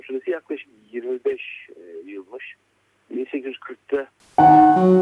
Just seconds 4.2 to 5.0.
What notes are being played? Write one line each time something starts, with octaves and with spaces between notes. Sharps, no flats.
D#3 F#5
F#3